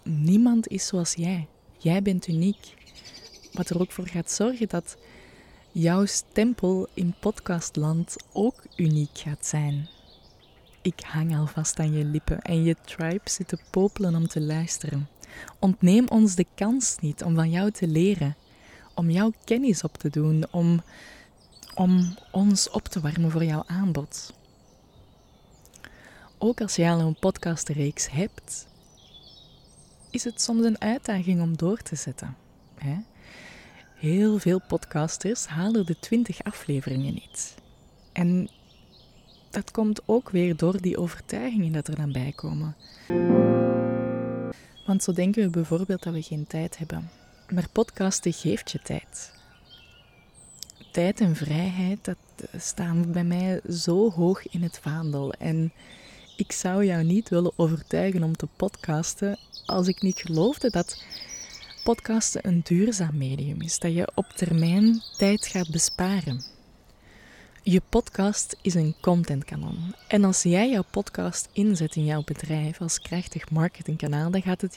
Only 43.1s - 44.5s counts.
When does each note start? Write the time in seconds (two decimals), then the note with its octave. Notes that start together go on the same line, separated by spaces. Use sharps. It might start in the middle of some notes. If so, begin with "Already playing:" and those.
Already playing: A#2 F3 G3 C4
43.29 A#2 G3 C4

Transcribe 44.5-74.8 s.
Want zo denken we bijvoorbeeld dat we geen tijd hebben. Maar podcasten geeft je tijd. Tijd en vrijheid, dat staan bij mij zo hoog in het vaandel. En ik zou jou niet willen overtuigen om te podcasten als ik niet geloofde dat podcasten een duurzaam medium is, dat je op termijn tijd gaat besparen. Je podcast is een contentkanon. En als jij jouw podcast inzet in jouw bedrijf als krachtig marketingkanaal, dan gaat het